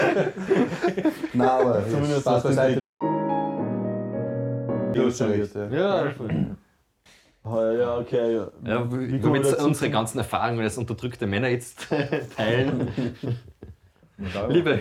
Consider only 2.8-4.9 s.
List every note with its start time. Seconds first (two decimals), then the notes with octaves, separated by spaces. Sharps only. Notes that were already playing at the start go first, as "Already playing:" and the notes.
3.01 D#3 G#3 C#4 E4 A#5
3.29 G#5
3.57 A#2 G3 B3 D#4
3.84 D#5
4.13 B2 A#3 C#4
4.69 A#2 G3 B3 D#4 C#5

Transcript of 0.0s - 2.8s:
aber Zumindest den beiseite,